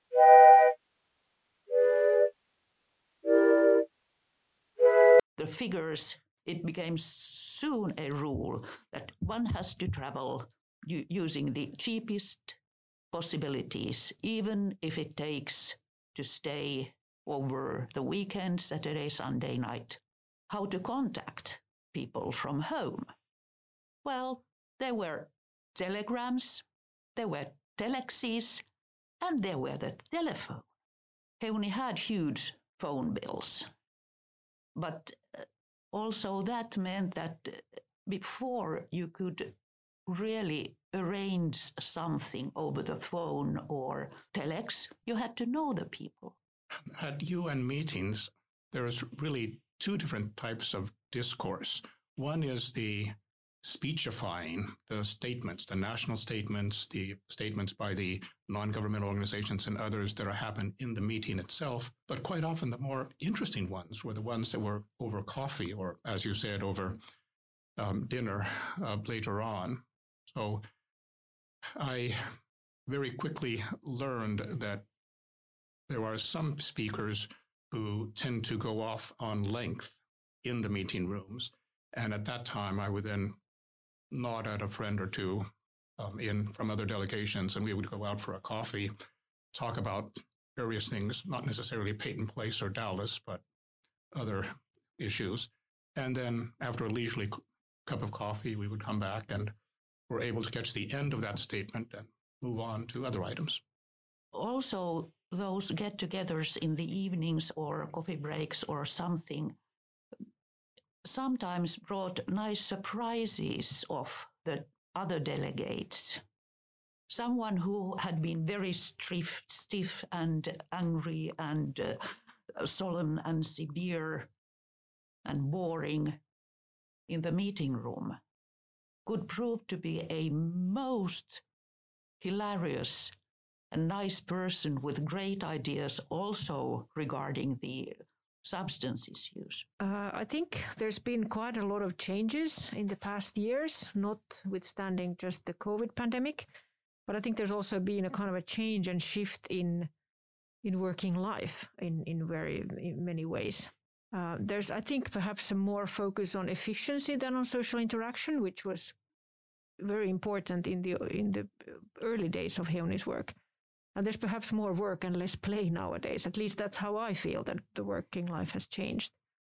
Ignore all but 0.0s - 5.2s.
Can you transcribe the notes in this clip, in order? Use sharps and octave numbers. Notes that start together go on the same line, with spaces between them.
B4 D#5 G5
G#4 B4 D5
E4 G4 A#4 D5
G#4 B4 E5